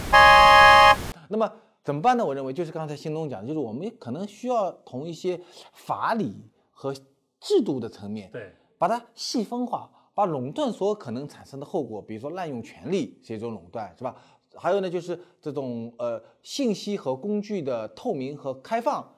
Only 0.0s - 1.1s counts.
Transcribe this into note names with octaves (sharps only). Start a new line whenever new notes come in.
C#5 D#5 G#5 C6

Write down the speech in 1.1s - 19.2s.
那么怎么办呢？我认为就是刚才新东讲的，就是我们可能需要从一些法理和制度的层面，对，把它细分化，把垄断所可能产生的后果，比如说滥用权力是一种垄断，是吧？还有呢，就是这种呃信息和工具的透明和开放。